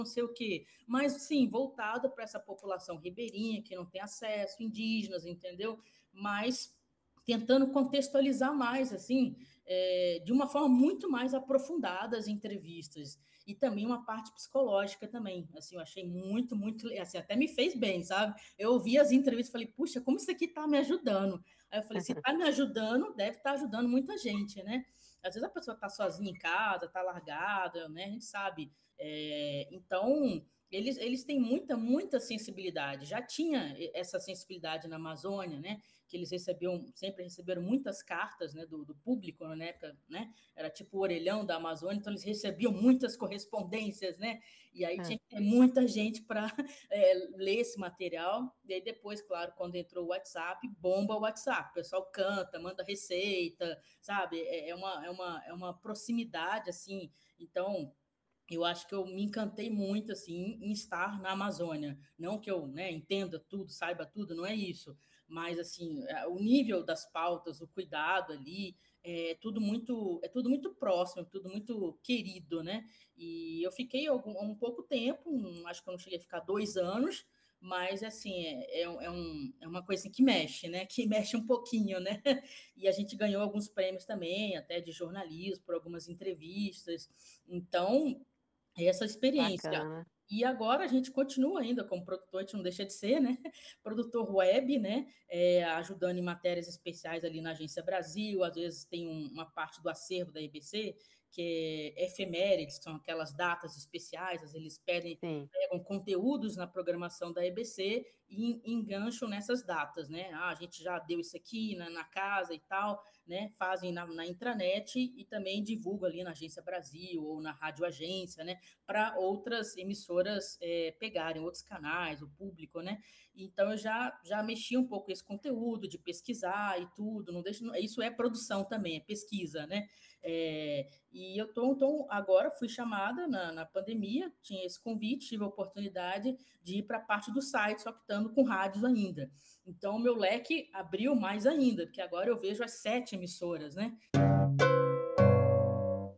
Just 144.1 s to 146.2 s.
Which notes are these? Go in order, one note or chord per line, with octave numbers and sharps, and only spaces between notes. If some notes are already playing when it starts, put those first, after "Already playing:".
E2 G2 C#3
E4 B4 C5
G2 B2 C5 C#5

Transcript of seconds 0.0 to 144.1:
sei o quê, mas sim voltado para essa população ribeirinha que não tem acesso, indígenas, entendeu? Mas tentando contextualizar mais, assim, é, de uma forma muito mais aprofundada as entrevistas e também uma parte psicológica também, assim, eu achei muito, muito, assim, até me fez bem, sabe? Eu ouvi as entrevistas e falei, puxa, como isso aqui está me ajudando? Aí eu falei, se está me ajudando, deve estar tá ajudando muita gente, né? Às vezes a pessoa está sozinha em casa, está largada, né? A gente sabe. É, então, eles, eles têm muita, muita sensibilidade. Já tinha essa sensibilidade na Amazônia, né? Que eles recebiam, sempre receberam muitas cartas né, do, do público na época, né? Era tipo o orelhão da Amazônia, então eles recebiam muitas correspondências, né? E aí é. tinha que ter muita gente para é, ler esse material. E aí depois, claro, quando entrou o WhatsApp, bomba o WhatsApp. O pessoal canta, manda receita, sabe? É, é uma, é, uma, é uma proximidade, assim. Então, eu acho que eu me encantei muito assim em estar na Amazônia. Não que eu né, entenda tudo, saiba tudo, não é isso. Mas assim, é, o nível das pautas, o cuidado ali, é tudo muito, é tudo muito próximo, tudo muito querido, né? E eu fiquei algum, um pouco tempo, um, acho que eu não cheguei a ficar dois anos, mas assim é, é, é, um, é uma coisa assim, que mexe, né? Que mexe um pouquinho, né? E a gente ganhou alguns prêmios também, até de jornalismo, por algumas entrevistas. Então essa experiência. Bacana. E agora a gente continua ainda como produtor, a gente não deixa de ser, né? Produtor web, né? É, ajudando em matérias especiais ali na Agência Brasil, às vezes tem um, uma parte do acervo da IBC que é efemérides, que são aquelas datas especiais, eles pedem, Sim. pegam conteúdos na programação da EBC e engancham nessas datas, né? Ah, a gente já deu isso aqui na, na casa e tal, né? Fazem na, na, intranet e também divulgam ali na Agência Brasil ou na Rádio Agência, né? Para outras emissoras é, pegarem, outros canais, o público, né? Então eu já, já mexi um pouco esse conteúdo de pesquisar e tudo, não deixa, isso é produção também, é pesquisa, né? É, e eu tô, então, agora fui chamada na, na pandemia, tinha esse convite, tive a oportunidade de ir para a parte do site, só que estando com rádios ainda. Então, meu leque abriu mais ainda, porque agora eu vejo as sete emissoras, né?